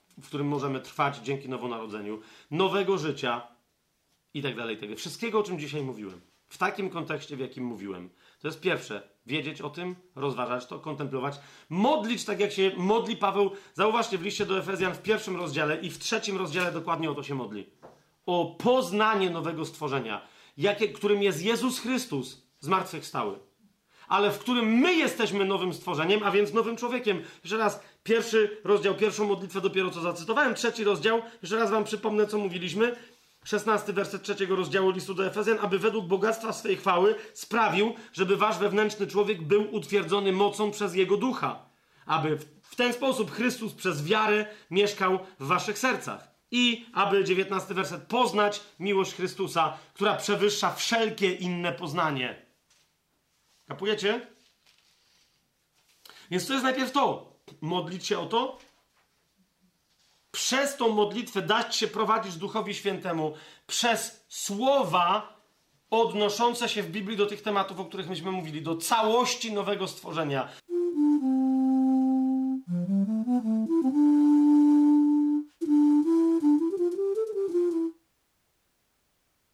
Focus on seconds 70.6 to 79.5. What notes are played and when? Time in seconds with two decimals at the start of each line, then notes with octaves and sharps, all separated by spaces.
70.70 F4
70.94 D4
71.20 C4
72.68 F3
72.87 G3
73.06 A3
73.25 B3
73.43 A3
73.68 E4
73.83 C4
73.92 D4
75.61 E4
75.67 D4
76.04 E4
76.42 D4
76.59 E4
76.71 G4
76.78 F4
76.92 F4
76.96 G4
77.16 A4
77.28 A4
77.34 G4
77.49 E4
77.53 F4
77.72 E4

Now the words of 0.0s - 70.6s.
w którym możemy trwać dzięki nowonarodzeniu, nowego życia i tak dalej, tego wszystkiego, o czym dzisiaj mówiłem. W takim kontekście, w jakim mówiłem. To jest pierwsze. Wiedzieć o tym, rozważać to, kontemplować. Modlić tak, jak się modli Paweł. Zauważcie w liście do Efezjan w pierwszym rozdziale i w trzecim rozdziale dokładnie o to się modli. O poznanie nowego stworzenia, jakie, którym jest Jezus Chrystus, zmartwychwstały. Ale w którym my jesteśmy nowym stworzeniem, a więc nowym człowiekiem. Jeszcze raz, pierwszy rozdział, pierwszą modlitwę dopiero co zacytowałem, trzeci rozdział, jeszcze raz wam przypomnę, co mówiliśmy. 16 werset trzeciego rozdziału listu do Efezjan, aby według bogactwa swej chwały sprawił, żeby wasz wewnętrzny człowiek był utwierdzony mocą przez jego ducha. Aby w ten sposób Chrystus przez wiarę mieszkał w waszych sercach. I aby, 19 werset, poznać miłość Chrystusa, która przewyższa wszelkie inne poznanie. Kapujecie? Więc to jest najpierw to. Modlić się o to, przez tą modlitwę dać się prowadzić Duchowi Świętemu, przez słowa odnoszące się w Biblii do tych tematów, o których myśmy mówili, do całości nowego stworzenia.